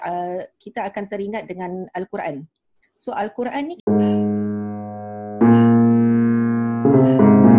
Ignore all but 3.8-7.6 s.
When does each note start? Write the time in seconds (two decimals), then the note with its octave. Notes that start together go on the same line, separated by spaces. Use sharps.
3.87 G#2
5.41 A#2
6.85 C#3
6.93 C3
7.19 G#2
7.44 A#2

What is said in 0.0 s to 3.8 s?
uh, kita akan teringat dengan Al-Quran. So Al-Quran ni